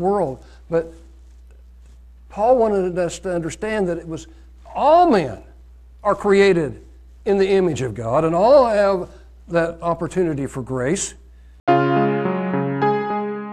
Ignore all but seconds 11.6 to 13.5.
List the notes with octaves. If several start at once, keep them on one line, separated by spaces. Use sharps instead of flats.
C#3 F4 F5
G#3
F#3
C#3
G#3 G#4 G#5
G#3